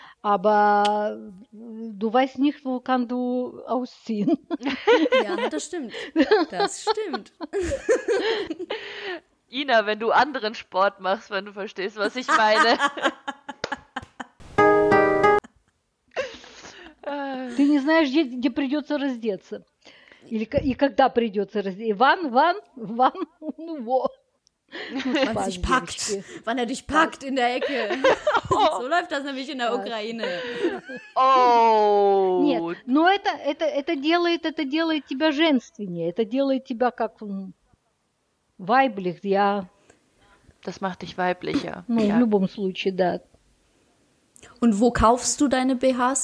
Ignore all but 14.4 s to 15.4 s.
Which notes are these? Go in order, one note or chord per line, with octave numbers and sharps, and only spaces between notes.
D#3 G#4
G3 B3 D#4 G4
G#4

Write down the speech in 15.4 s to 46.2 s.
Ты не знаешь, где, где придется раздеться. Или и когда придется раздеться. Ван, ван, ван, ну во. Wann es dich packt. Wann er dich packt in der Ecke. So läuft das nämlich in der Ukraine. Oh. Нет, но это, это, это, делает, это делает тебя женственнее. Это делает тебя как вайблих, я, Das macht dich weiblicher. ну, в ja. любом случае, да. Und wo kaufst du deine BHs